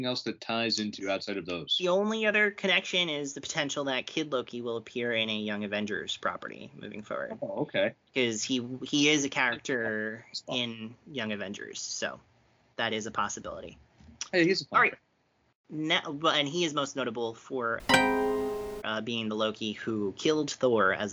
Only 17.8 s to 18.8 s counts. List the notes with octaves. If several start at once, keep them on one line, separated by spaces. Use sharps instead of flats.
C3 G#3 C4 C5 D#5 G5 A#5 B5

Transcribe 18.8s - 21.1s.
uh, being the Loki who killed Thor as